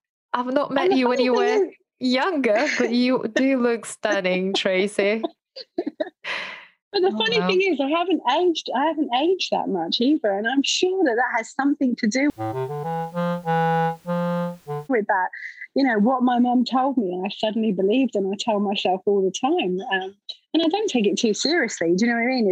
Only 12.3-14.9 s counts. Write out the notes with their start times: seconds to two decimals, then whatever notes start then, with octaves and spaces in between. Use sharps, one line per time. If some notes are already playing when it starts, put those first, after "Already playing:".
12.39 A2
12.53 C3
12.70 D3
12.84 E3
13.15 F3
13.46 E3
14.07 F3
14.68 D3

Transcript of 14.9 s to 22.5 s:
with that. You know what my mum told me, and I suddenly believed, and I tell myself all the time. Um, and I don't take it too seriously. Do you know what I mean?